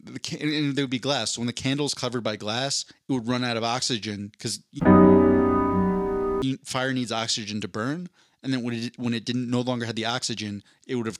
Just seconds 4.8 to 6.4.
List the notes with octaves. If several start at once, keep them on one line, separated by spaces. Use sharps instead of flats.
E2
F#2 G3 B3 D#4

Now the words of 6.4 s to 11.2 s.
fire needs oxygen to burn. And then when it when it didn't no longer had the oxygen, it would have